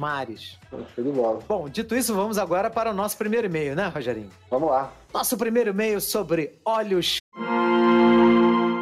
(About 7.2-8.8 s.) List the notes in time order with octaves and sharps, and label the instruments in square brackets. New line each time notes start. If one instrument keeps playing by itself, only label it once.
[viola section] F3 A#3 C6